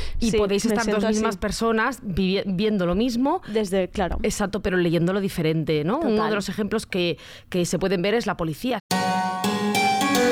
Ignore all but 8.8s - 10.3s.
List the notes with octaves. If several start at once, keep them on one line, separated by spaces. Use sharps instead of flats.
F#3
G#3
G5
C#4
B3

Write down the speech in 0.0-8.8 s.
y podéis estar dos mismas personas viendo lo mismo. Desde, claro. Exacto, pero leyéndolo diferente, ¿no? Uno de los ejemplos que, que, se pueden ver es la policía.